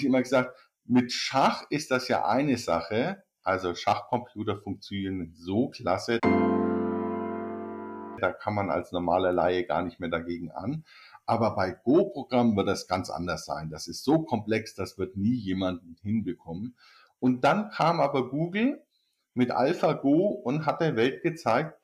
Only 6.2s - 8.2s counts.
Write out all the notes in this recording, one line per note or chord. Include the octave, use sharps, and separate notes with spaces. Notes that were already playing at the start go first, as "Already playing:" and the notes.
G2 A3 C4 F4 C6 C7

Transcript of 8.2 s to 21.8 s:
da kann man als normaler Laie gar nicht mehr dagegen an. Aber bei Go-Programmen wird das ganz anders sein. Das ist so komplex, das wird nie jemand hinbekommen. Und dann kam aber Google mit AlphaGo und hat der Welt gezeigt,